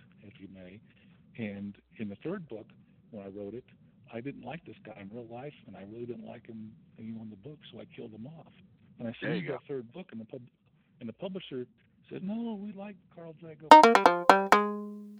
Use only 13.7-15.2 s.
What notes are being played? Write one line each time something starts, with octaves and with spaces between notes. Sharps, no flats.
D#4
A#3
G3
F3
G3
G#3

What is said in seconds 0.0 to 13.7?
if you may. And in the third book, when I wrote it, I didn't like this guy in real life, and I really didn't like him you know, in the book, so I killed him off. And I sent him the third book, and the pub and the publisher said, "No, we like Carl Drago.